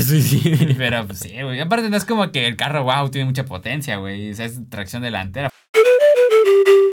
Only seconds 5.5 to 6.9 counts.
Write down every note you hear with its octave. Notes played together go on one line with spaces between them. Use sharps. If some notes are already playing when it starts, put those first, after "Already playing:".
A4
B4
D5
B4
A4
G4
G4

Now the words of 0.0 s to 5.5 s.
Eso sí. Pero pues sí, güey. Aparte no es como que el carro, wow, tiene mucha potencia, güey. O sea, es tracción delantera.